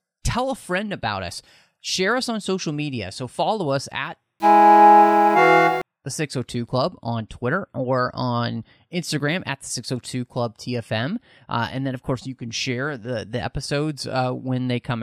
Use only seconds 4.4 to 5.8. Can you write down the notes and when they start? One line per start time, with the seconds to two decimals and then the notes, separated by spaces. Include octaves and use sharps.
4.42 G#3 E4 G#5
5.35 E3 F#4 F5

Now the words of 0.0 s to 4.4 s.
Tell a friend about us. Share us on social media. So follow us at